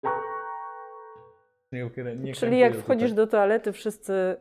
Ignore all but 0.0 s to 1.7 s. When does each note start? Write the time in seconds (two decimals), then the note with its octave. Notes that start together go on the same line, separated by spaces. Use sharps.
0.03 A4 B4 G5 A#5 C#6 F#6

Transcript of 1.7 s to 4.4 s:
nie, nie Czyli jak wchodzisz tutaj. do toalety, wszyscy